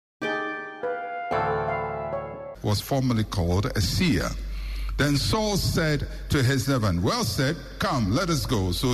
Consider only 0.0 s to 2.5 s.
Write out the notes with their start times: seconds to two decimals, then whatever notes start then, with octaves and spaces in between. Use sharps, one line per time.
0.22 D#4 G4 G#4 D5 G5
0.83 B4 F5
1.31 D2 A2 E3 C4 A4
1.68 E5 F5
2.13 C#5